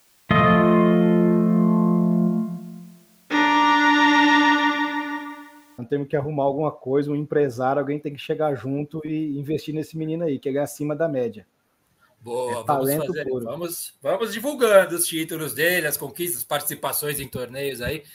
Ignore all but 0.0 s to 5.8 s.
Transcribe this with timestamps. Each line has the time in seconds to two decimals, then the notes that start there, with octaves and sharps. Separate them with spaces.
0.31 F3 A3 F4 D#5
3.31 D4 A#5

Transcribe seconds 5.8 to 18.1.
Não temos que arrumar alguma coisa, um empresário, alguém tem que chegar junto e investir nesse menino aí, que ele é acima da média. Boa, é vamos, fazer, vamos, vamos divulgando os títulos dele, as conquistas, participações em torneios aí.